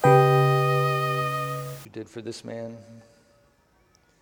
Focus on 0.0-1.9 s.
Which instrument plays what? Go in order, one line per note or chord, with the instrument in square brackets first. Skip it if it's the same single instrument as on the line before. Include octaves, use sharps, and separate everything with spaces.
[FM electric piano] C#3 B4 [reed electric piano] G4 G5 [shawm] D#5